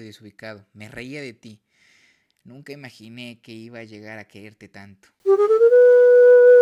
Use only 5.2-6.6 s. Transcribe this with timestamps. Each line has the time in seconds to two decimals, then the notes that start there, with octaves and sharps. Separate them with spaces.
5.26 G4
5.37 G#4
5.48 A4
5.59 A#4
5.70 B4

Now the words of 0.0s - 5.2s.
y desubicado. Me reía de ti. Nunca imaginé que iba a llegar a quererte tanto.